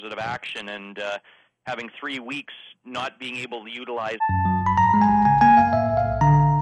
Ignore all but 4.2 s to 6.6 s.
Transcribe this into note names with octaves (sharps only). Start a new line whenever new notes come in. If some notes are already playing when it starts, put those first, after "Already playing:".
Already playing: A5
F#2
F#3
G1 B5
G#2 A#5
G#3
G#5
A1
C#3 G#5
A#3 G#5
F#2 F5
A2 E5
B1
F5
B1
D3 A#5